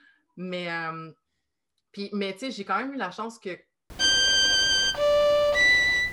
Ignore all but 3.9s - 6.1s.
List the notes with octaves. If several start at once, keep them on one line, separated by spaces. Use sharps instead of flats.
G6
D5
B6